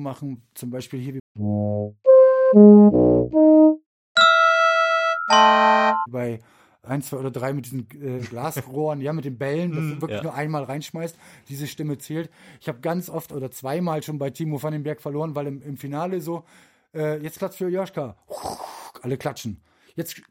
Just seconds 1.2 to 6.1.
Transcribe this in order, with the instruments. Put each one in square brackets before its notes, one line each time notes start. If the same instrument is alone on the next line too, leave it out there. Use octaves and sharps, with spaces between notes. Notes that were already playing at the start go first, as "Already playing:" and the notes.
[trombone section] G#2
C5
G#3
B1
D#4
[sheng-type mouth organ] E5 [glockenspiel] E6 F6
[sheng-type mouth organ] A3 D#5 G5 [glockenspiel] A5 C6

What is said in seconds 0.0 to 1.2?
machen, zum Beispiel hier wie